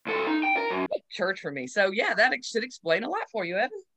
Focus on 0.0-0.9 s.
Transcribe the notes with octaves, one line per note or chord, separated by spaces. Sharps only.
C#2 A4
D#4
G5
A#4
F#2